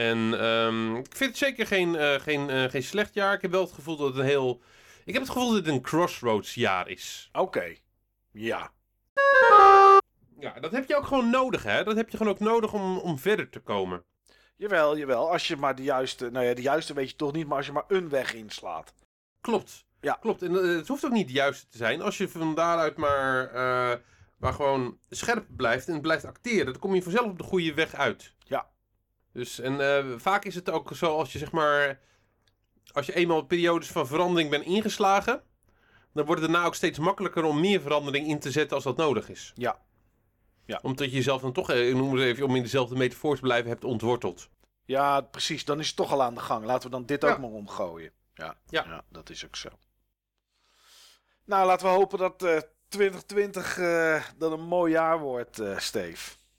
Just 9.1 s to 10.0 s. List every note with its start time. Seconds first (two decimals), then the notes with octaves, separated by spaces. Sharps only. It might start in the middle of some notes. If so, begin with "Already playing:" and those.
9.17 C#5
9.34 C5
9.42 A#4
9.50 G#4
9.58 G4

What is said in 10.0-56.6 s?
Ja, dat heb je ook gewoon nodig hè. Dat heb je gewoon ook nodig om, om verder te komen. Jawel, jawel. Als je maar de juiste, nou ja, de juiste weet je toch niet, maar als je maar een weg inslaat. Klopt. Ja. Klopt. En eh, het hoeft ook niet de juiste te zijn. Als je van daaruit maar, maar gewoon scherp blijft en blijft acteren, dan kom je vanzelf op de goede weg uit. Ja. Dus, en eh, vaak is het ook zo als je zeg maar, als je eenmaal periodes van verandering bent ingeslagen, dan wordt het daarna ook steeds makkelijker om meer verandering in te zetten als dat nodig is. Ja. Omdat je jezelf dan toch, eh, ik noem het even om in dezelfde metafoor te blijven, hebt ontworteld. Ja, precies. Dan is het toch al aan de gang. Laten we dan dit Ja. ook maar omgooien. Ja. Ja. dat is ook zo. Nou, laten we hopen dat eh 2020 eh, dat een mooi jaar wordt, eh Steve.